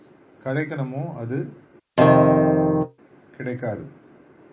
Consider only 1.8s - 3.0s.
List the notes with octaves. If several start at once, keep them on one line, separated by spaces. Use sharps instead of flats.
F2 C3 D#3